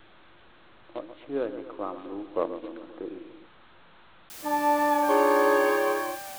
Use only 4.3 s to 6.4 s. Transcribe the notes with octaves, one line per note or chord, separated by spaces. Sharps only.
D4 D5 A5
D#4 F4 G#4 C#5 D5 G5